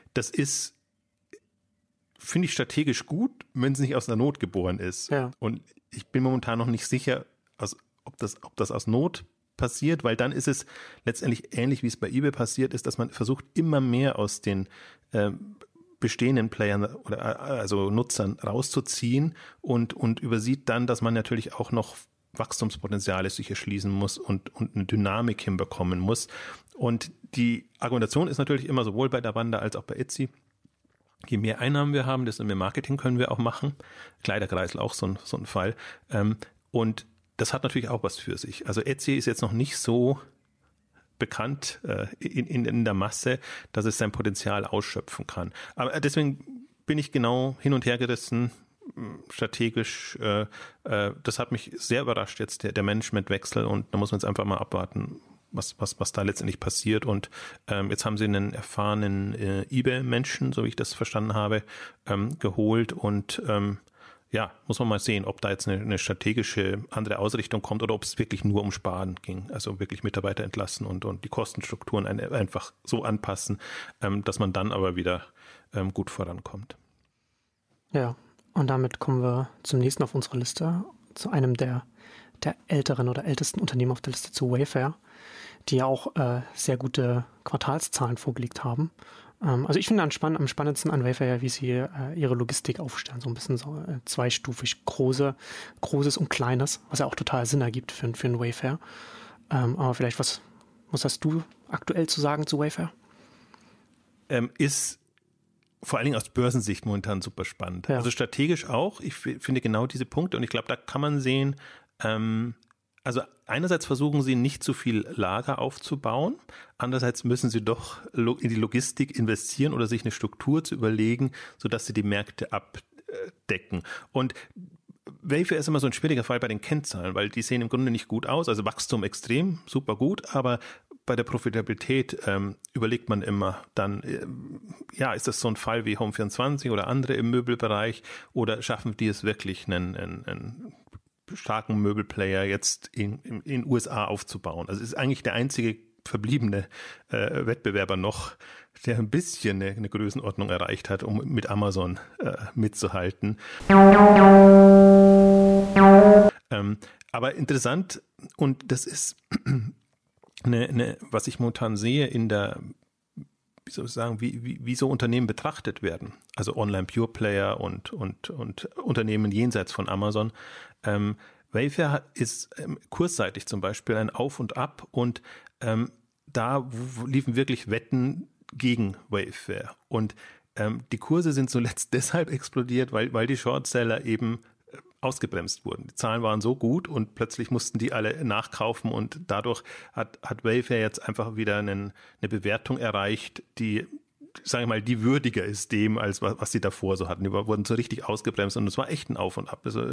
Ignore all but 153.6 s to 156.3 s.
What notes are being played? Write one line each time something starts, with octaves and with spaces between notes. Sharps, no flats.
G3
G#3
G3
G3
G#3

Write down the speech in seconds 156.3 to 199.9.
Ähm, aber interessant und das ist eine, eine, was ich momentan sehe in der wie soll ich sagen, wie, wie, wie so Unternehmen betrachtet werden. Also Online Pure Player und, und, und Unternehmen jenseits von Amazon. Ähm, Wayfair ist ähm, kursseitig zum Beispiel ein Auf und Ab und ähm, da liefen wirklich Wetten gegen Wayfair. Und ähm, die Kurse sind zuletzt deshalb explodiert, weil, weil die Shortseller eben äh, ausgebremst wurden. Die Zahlen waren so gut und plötzlich mussten die alle nachkaufen und dadurch hat, hat Wayfair jetzt einfach wieder einen, eine Bewertung erreicht, die sage ich mal, die würdiger ist dem, als was, sie davor so hatten. Die wurden so richtig ausgebremst und es war echt ein Auf und Ab, also ein